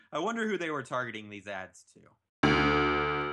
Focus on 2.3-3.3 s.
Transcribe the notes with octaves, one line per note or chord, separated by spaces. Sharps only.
D2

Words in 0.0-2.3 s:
I wonder who they were targeting these ads to.